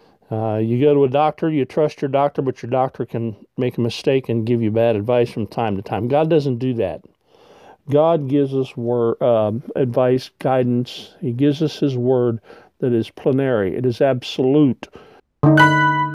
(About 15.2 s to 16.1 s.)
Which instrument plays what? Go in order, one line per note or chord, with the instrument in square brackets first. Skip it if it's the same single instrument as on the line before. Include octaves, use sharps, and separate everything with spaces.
[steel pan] D3 D#4
[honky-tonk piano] B5 F#6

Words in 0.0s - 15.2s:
Uh, you go to a doctor, you trust your doctor, but your doctor can make a mistake and give you bad advice from time to time. God doesn't do that. God gives us word, uh, advice, guidance. He gives us His word that is plenary, it is absolute.